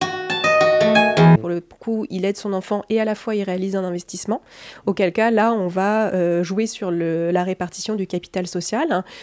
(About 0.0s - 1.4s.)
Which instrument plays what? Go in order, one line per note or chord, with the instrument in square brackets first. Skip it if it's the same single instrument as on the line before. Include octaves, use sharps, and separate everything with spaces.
[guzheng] F#4
A5
D#5
F#4
A3
G#5
E2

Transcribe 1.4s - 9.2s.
mm. pour le coup, il aide son enfant et à la fois il réalise un investissement. Auquel cas, là, on va jouer sur le, la répartition du capital social hein,